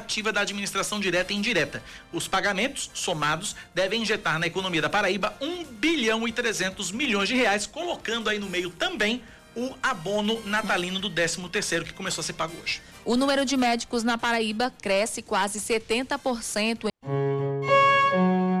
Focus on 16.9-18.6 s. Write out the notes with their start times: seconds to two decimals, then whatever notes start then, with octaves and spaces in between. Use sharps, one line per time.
17.05 C#3
17.64 C#5
18.15 F#3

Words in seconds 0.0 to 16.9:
ativa da administração direta e indireta. Os pagamentos, somados, devem injetar na economia da Paraíba 1 bilhão e 300 milhões de reais, colocando aí no meio também o abono natalino do 13 terceiro que começou a ser pago hoje. O número de médicos na Paraíba cresce quase 70%